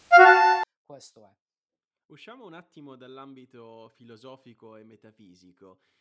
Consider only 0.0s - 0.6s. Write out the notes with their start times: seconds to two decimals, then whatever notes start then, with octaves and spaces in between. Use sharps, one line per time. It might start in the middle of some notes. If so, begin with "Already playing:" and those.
0.12 F5
0.18 F#4
0.25 A5